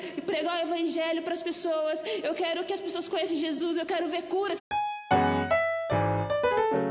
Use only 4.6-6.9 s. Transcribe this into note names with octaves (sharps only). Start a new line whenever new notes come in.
G#5
F#2 E3 G#3 B3 F#5
E5
G#1 G#2 E3 D5
D5
B4
G#4
A4
C#3 F#3 A3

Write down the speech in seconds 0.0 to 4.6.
pregar o Evangelho para as pessoas. Eu quero que as pessoas conheçam Jesus. Eu quero ver curas.